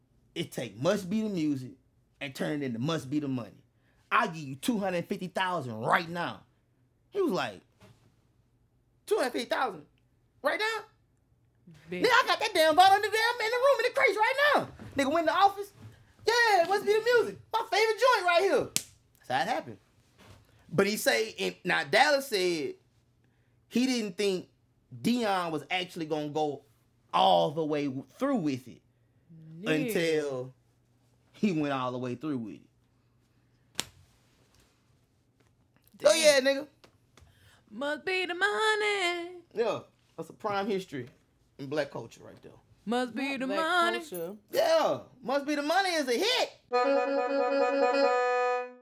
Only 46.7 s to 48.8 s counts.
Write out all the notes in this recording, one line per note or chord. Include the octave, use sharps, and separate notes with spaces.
B3
C#4
B3
C#4
B3
C#4
B3
C#4
B3
C#4
B3
C#4
B3